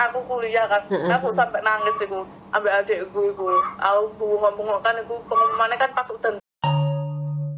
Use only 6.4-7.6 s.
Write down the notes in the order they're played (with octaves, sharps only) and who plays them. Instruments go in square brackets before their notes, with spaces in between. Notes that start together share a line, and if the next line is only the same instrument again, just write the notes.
[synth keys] D3 C#5 D#6 [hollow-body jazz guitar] A#5